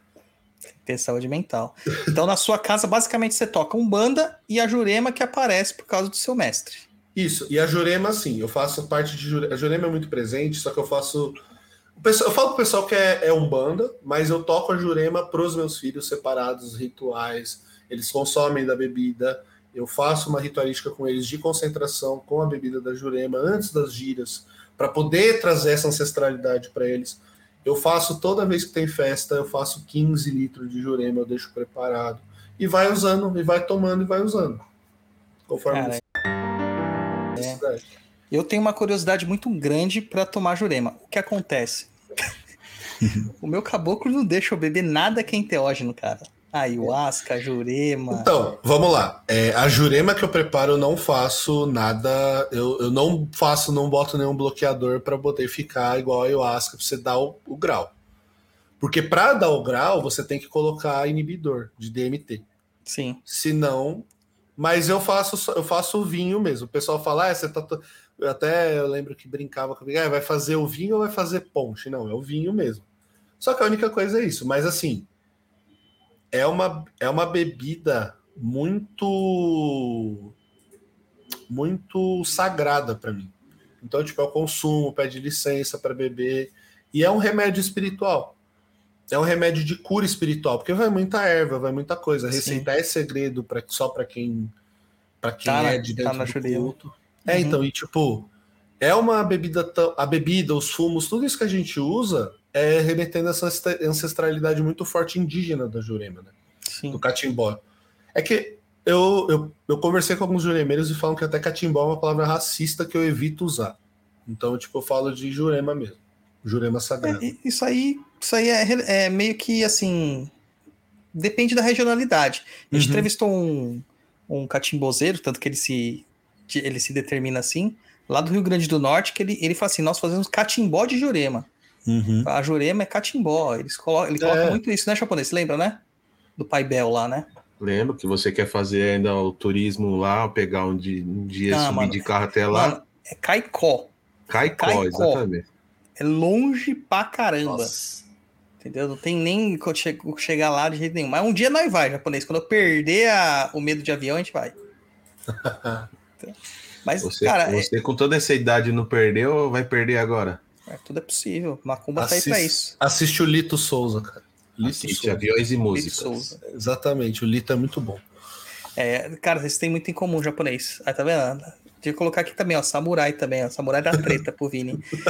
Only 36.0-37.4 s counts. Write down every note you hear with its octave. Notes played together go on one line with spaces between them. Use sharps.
A6
G2 A#6
A#3
D4
E3
G2
A#3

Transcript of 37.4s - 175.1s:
necessidade. Eu tenho uma curiosidade muito grande pra tomar Jurema. O que acontece? o meu caboclo não deixa eu beber nada que é enteógeno, cara. Ayahuasca, Jurema. Então, vamos lá. É, a jurema que eu preparo, eu não faço nada. Eu, eu não faço, não boto nenhum bloqueador para poder ficar igual a ayahuasca, pra você dar o, o grau. Porque para dar o grau, você tem que colocar inibidor de DMT. Sim. Se não. Mas eu faço eu faço o vinho mesmo. O pessoal fala, ah, você tá. to-" Eu até eu lembro que brincava comigo, ah, vai fazer o vinho ou vai fazer ponche? Não, é o vinho mesmo. Só que a única coisa é isso. Mas assim, é uma, é uma bebida muito muito sagrada para mim. Então, tipo, eu consumo, pede licença para beber e é um remédio espiritual. É um remédio de cura espiritual, porque vai muita erva, vai muita coisa. A Sim. receita é segredo para só para quem para quem Tá é de tá dentro na do culto. É, Uhum. então, e tipo, é uma bebida tão, a bebida, os fumos, tudo isso que a gente usa é remetendo essa ancestra- ancestralidade muito forte indígena da Jurema, né? Sim. do catimbó. É que eu, eu, eu conversei com alguns juremeiros e falam que até catimbó é uma palavra racista que eu evito usar. Então, tipo, eu falo de jurema mesmo. Jurema sagrado. É, isso aí, isso aí é, é meio que assim. Depende da regionalidade. A gente Uhum. entrevistou um, um catimbozeiro, tanto que ele se, ele se determina assim, lá do Rio Grande do Norte, que ele, ele fala assim: nós fazemos catimbó de Jurema. Uhum. A Jurema é catimbó. Eles colocam, ele coloca É. muito isso, né, japonês? Você lembra, né? Do Pai Bel lá, né? Lembra que você quer fazer ainda o turismo lá, pegar um dia, um dia Ah, subir mano. de carro até lá? Mano, é Caicó. Caicó, Caicó. exatamente. É longe pra caramba. Nossa. Entendeu? Não tem nem chegar lá de jeito nenhum. Mas um dia nós vai, japonês. Quando eu perder a- o medo de avião, a gente vai. Mas, Você, cara, é- você com toda essa idade não perdeu, vai perder agora? É, tudo é possível. Macumba tá aí pra isso. Assiste o Lito Souza, cara. Lito Assiste Souza. aviões e Lito músicas. Souza. Exatamente, o Lito é muito bom. É, cara, vocês têm muito em comum, japonês. Aí tá vendo? Tinha que colocar aqui também, ó, samurai também, ó, samurai da treta pro Vini.